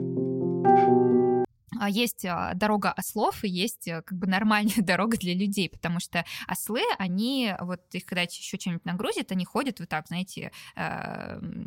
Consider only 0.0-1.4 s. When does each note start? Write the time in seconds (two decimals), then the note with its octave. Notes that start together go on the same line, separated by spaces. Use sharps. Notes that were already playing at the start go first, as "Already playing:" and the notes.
Already playing: C3 F3
0.17 C3
0.41 F3
0.64 B2 G4
0.88 B2
1.12 B2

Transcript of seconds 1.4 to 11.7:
есть а, дорога ослов и есть э, как бы нормальная дорога для людей, потому что ослы, они вот их когда еще чем-нибудь нагрузят, они ходят вот так, знаете, э,